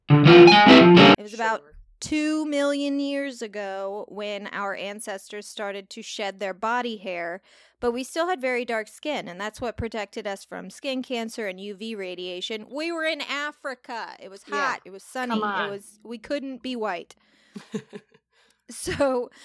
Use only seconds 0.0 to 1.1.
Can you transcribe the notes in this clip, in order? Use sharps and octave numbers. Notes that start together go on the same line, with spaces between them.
D3
E3 F3 B3 F4
G#3 G#5
A3 C4 E4 G4 B4 E5
F3
D3 G3 A#3 C#4 D4